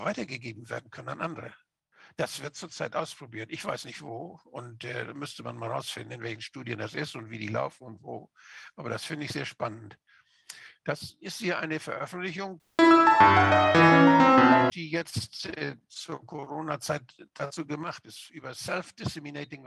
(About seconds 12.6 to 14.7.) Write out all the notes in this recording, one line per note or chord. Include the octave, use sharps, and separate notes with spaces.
E4
E6
A5
G2
F#5
D#5
E3
C#4
A#5
C4
B2
E5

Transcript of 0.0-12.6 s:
weitergegeben werden können an andere. Das wird zurzeit ausprobiert. Ich weiß nicht wo und äh, müsste man mal rausfinden, in welchen Studien das ist und wie die laufen und wo. Aber das finde ich sehr spannend. Das ist hier eine Veröffentlichung,